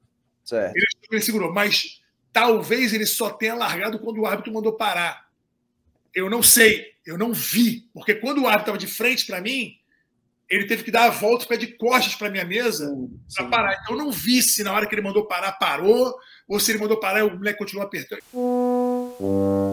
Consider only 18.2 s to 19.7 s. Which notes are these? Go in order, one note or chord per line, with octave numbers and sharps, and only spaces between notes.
B3
G2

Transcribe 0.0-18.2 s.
Certo. Ele achou que ele segurou, mas talvez ele só tenha largado quando o árbitro mandou parar. Eu não sei, eu não vi, porque quando o árbitro estava de frente para mim, ele teve que dar a volta, ficar de costas para minha mesa para parar. Então, eu não vi se na hora que ele mandou parar, parou, ou se ele mandou parar e o moleque continuou apertando.